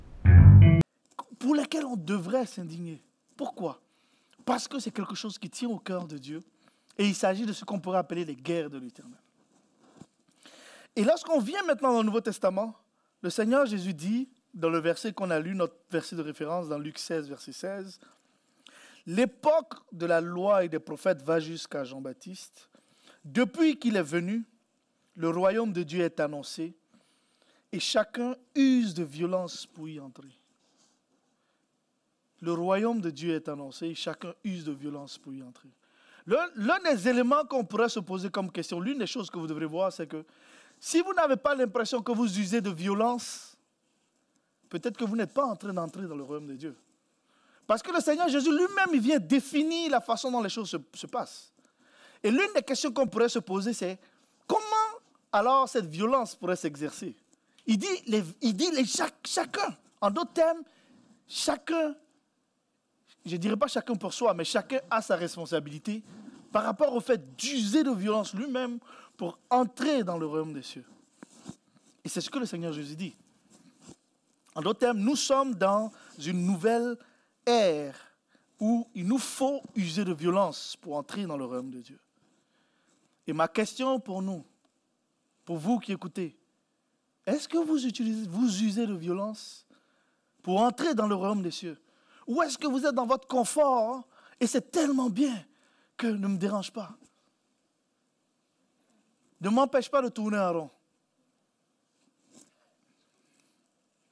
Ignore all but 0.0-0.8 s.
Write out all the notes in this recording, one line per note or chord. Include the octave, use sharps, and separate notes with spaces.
F2
G1
E3